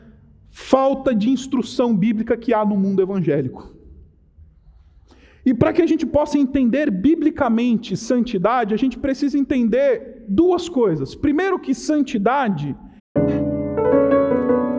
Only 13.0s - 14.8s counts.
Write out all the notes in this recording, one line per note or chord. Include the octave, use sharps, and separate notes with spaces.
E2 C#3 G#3 B3 D4 D5
A4
B4
C#4 C#5
C#4 C#5
B3 B4
B3 B4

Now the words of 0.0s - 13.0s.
falta de instrução bíblica que há no mundo evangélico. E para que a gente possa entender biblicamente santidade, a gente precisa entender duas coisas. Primeiro, que santidade